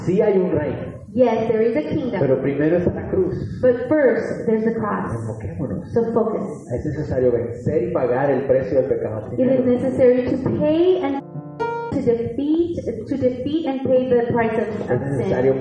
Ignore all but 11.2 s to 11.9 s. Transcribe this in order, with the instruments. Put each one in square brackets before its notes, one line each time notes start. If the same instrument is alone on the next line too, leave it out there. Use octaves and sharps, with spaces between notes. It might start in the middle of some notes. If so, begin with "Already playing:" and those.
Already playing: [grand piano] D3 F3 B3
D3
[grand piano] B3 [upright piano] A#4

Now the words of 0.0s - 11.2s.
Sí hay un reino, Yes, there is a kingdom, pero primero está la cruz. but first there's the cross. Enfoquémonos. So focus. Es necesario vencer y pagar el precio del pecado It is necessary to pay and